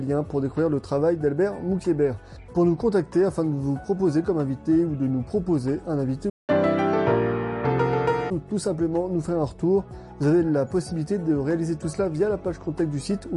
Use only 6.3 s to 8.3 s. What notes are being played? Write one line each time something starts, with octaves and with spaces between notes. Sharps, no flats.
G2 E3 G3 C4 D4 D5
E4 E5
G4 G5
A4
A#1 A#2 G3 A#3 A#4
C2 C3 F3 A4
A#4
A4
A#4